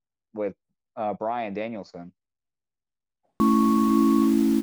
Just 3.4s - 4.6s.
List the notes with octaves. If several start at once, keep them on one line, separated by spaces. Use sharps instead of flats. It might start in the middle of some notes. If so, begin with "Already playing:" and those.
Already playing: A3 C#4 E4 C#6
A3 C#4 E4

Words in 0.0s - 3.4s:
with uh, Bryan Danielson.